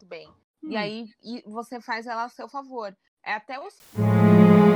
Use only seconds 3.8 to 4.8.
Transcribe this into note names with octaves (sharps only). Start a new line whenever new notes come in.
A2 F3 G#3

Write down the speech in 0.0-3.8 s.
bem. E Hum. aí e você faz ela a seu favor. É, até os